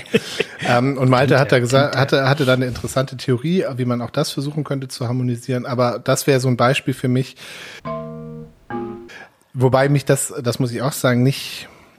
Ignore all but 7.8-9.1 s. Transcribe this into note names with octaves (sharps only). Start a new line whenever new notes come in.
D#2 A#3 E5 C6
A#2 G#3 B3 F4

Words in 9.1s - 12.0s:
wobei mich das, das muss ich auch sagen, nicht